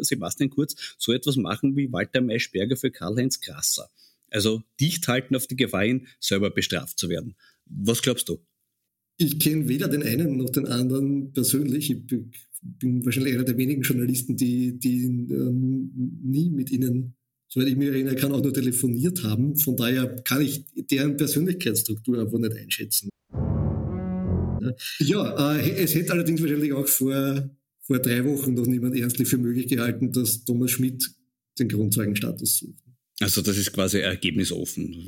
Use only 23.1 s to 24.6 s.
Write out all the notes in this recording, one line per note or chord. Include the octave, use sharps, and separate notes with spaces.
F#1 D2 G#2 C3
F#3
F1